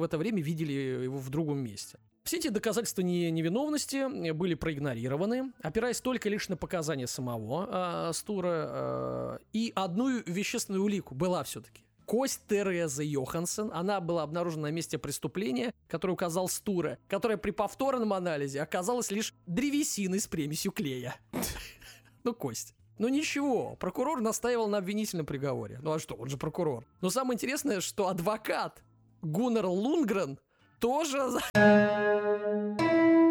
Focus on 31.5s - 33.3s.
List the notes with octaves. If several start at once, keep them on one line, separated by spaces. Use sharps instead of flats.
G#3
E4